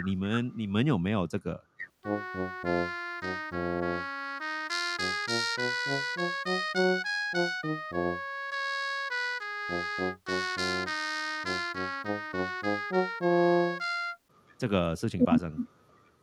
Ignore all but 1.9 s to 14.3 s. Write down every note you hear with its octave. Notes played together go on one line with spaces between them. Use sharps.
G#2 F#4
F#2
F2 F4
F#2 D#4
F2 C#4
C#4
D#4
F4
F#2 G#4
A#2 A#4
B2 B4
C#3
F3 C#5
F#3 D#5
F#3 F#5
G#5
F3 F#5
D#3 D#5
F2 C#5
C#5
B4
G#4
F2
F#2
F#2 F#4
F#2 F4
D#4
F#2 F4
F#2 C#4
G#2 D#4
F#2 F#4
G#2 G#4
F#3 A#4
F3 C#5
F5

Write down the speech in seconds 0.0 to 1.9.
你们你们有没有这个